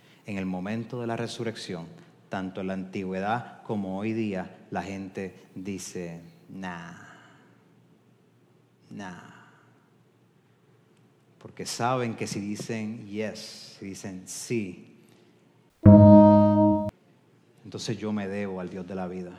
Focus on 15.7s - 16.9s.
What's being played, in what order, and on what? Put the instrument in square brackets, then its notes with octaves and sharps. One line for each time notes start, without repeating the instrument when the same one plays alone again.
[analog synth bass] G#2 [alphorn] D#4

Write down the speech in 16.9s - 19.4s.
entonces yo me debo al Dios de la vida.